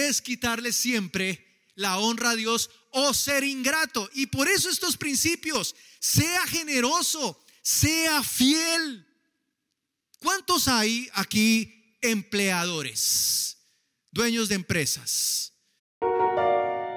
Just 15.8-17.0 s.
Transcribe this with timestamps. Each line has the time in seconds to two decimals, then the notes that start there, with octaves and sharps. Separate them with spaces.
16.02 F#4 A#4
16.19 F#4 A#4
16.37 D5 F5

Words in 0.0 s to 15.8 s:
es quitarle siempre la honra a Dios o ser ingrato. Y por eso estos principios, sea generoso, sea fiel. ¿Cuántos hay aquí empleadores, dueños de empresas?